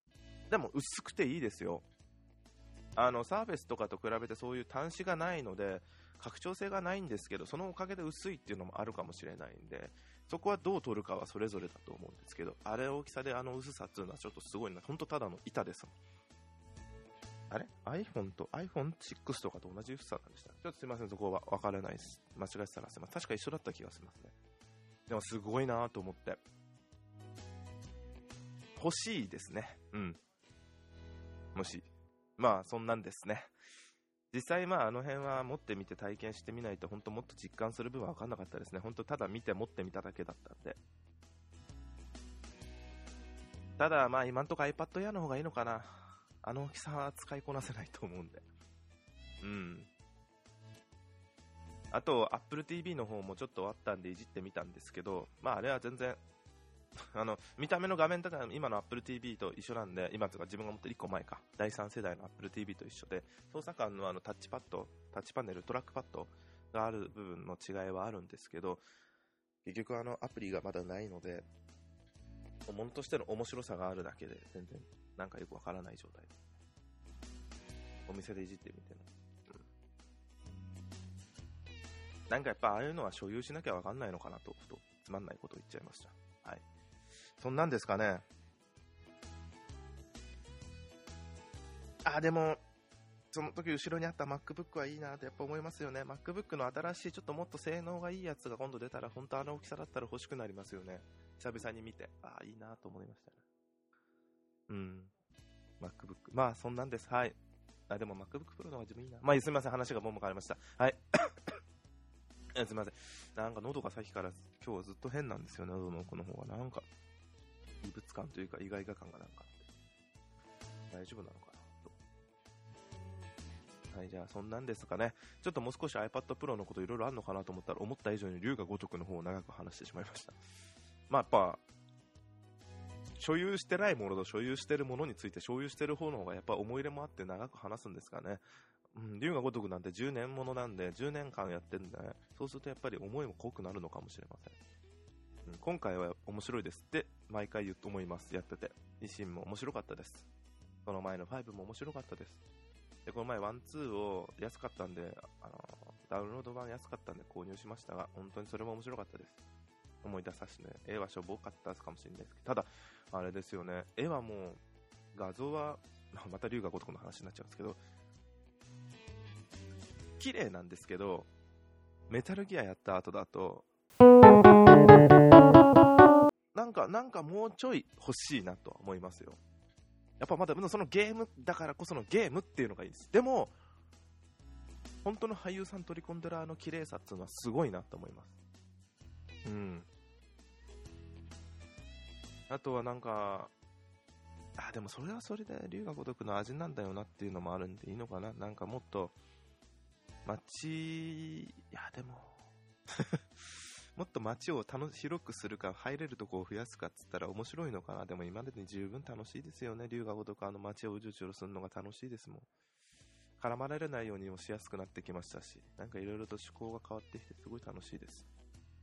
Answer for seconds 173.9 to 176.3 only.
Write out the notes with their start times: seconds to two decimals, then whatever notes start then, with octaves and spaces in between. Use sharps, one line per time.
174.00 B3
174.23 G#3 A4
174.44 G#3 F#4
174.67 D3 F#4
174.89 D3 G#4
175.10 D3 F#4
175.32 C#4 E4
175.54 C#4 E4
175.76 C#4 E4
175.98 D4 F#4